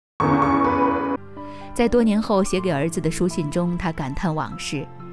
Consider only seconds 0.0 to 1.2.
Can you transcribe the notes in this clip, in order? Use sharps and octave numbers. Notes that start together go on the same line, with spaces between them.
E2 C#3 E3 C#6
C#6
B4
B4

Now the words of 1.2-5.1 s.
在多年后写给儿子的书信中，他感叹往事。